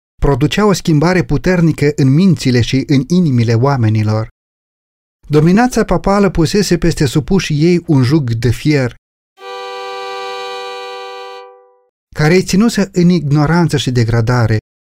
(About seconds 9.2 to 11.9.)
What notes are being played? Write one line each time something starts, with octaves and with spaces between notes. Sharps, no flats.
G4 B4